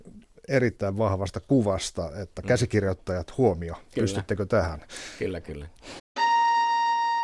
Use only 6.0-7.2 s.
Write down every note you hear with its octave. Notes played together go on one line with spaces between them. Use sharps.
A#5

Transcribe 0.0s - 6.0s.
erittäin vahvasta kuvasta, että mm. käsikirjoittajat huomio. Kyllä. Pystyttekö tähän? Kyllä, kyllä.